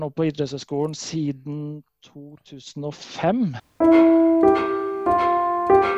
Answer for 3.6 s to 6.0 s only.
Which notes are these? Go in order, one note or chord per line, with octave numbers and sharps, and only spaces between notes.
E4
G4
F4
G4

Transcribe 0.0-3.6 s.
nå på idrettshøyskolen siden 2005,